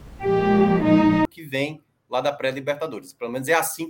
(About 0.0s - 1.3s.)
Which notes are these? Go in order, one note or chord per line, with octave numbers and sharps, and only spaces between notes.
A#2 F3 G#3 G4
D#4